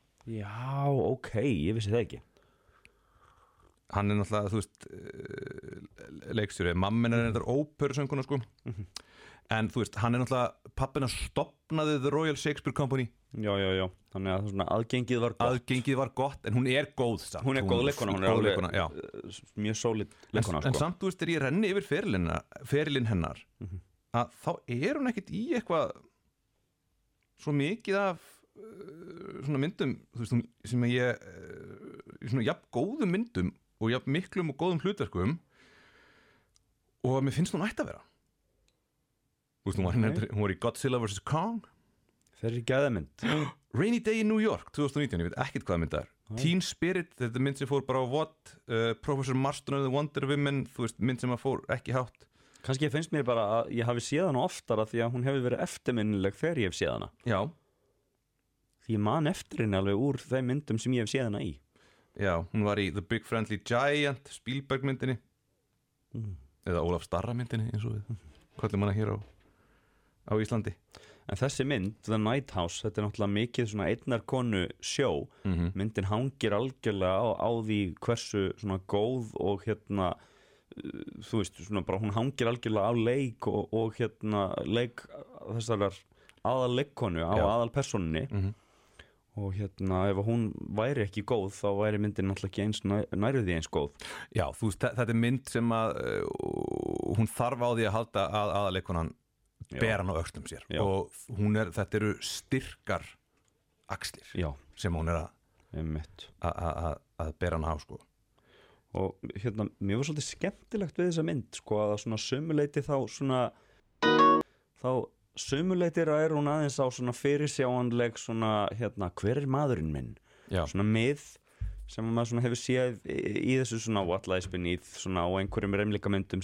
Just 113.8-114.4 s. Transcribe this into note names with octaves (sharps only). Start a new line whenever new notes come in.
D#3 A#3 D#4 F#4 B4 D#5
C#5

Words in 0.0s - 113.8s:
Já, ok, ég vissi það ekki. Hann er náttúrulega, þú veist uh, leikstjóri, mammin er þetta óperusönguna sko en þú veist, hann er náttúrulega pappina stopnaði The Royal Shakespeare Company. Já, já, já, þannig að svona aðgengið var gott. Aðgengið var gott, en hún er góð samt. Hún er góð leikona, hún er góð alveg leikona, uh, mjög en, leikona en sko. samt, þú veist, þegar ég renni yfir ferilin, ferilin hennar að þá er hún ekkit í eitthvað svo mikið af uh, svona myndum veist, sem ég uh, svona jafn góðum myndum og jafn miklum og góðum hlutverkum og mér finnst hún ætti að vera veist, hún var, Ok. okay. hún var í Godzilla vs. Kong. Þeir eru gæðamynd Rainy Day in New York 2019, ég veit ekkert hvað mynd það er. Teen Spirit, þetta er mynd sem fór bara á What uh, Professor Marston of the Wonder Women þú veist, mynd sem að fór ekki hátt. Kannski finnst mér bara að ég hafi séð hana oftara því að hún hefur verið eftirminnileg þegar ég hef séð hana. Já, Því ég man eftir henni alveg úr þeim myndum sem ég hef séð hana í. Já, hún var í The Big Friendly Giant Spielberg myndinni. Eða Ólaf Starra myndinni eins og við kvöldum hana hér á, á Íslandi En þessi mynd, The Night House, þetta er náttúrulega mikið svona einnar konu sjó Mhm. myndin hangir algjörlega á, á því hversu svona góð og hérna uh, þú veist, svona bara hún hangir algjörlega á leik og, og hérna leik þessarar aðal leikkonu á Já. aðal personinni Mhm. og hérna ef hún væri ekki góð þá væri myndin náttúrulega ekki eins næ- nærri því eins góð Já, þú veist, þe- þetta er mynd sem að uh, hún þarf á því að halda að aðaleikonan Já. Ber hann á öxtum sér Já. og er, þetta eru styrkar axlir Já, sem hún er að, að, að, að bera hann á sko. og hérna, mér var svolítið skemmtilegt við þessa mynd sko að svona sömuleiti þá svona